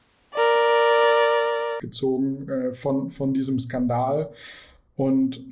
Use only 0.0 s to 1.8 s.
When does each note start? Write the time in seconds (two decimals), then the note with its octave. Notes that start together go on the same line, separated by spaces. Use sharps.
0.34 A#4 D5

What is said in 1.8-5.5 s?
gezogen äh, von, von diesem Skandal. Und